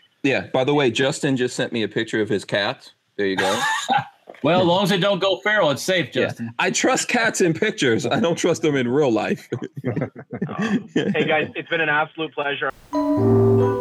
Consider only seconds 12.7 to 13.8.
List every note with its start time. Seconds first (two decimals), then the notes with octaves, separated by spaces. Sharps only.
12.93 D4 D#5 B5
13.17 A2 A#3 C#4 G4
13.58 G4 B4 B5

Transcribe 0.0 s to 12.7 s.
Yeah. By the way, Justin just sent me a picture of his cat. There you go. Well, as long as they don't go feral, it's safe, Yeah. Justin. I trust cats in pictures. I don't trust them in real life. Hey guys, it's been an absolute pleasure.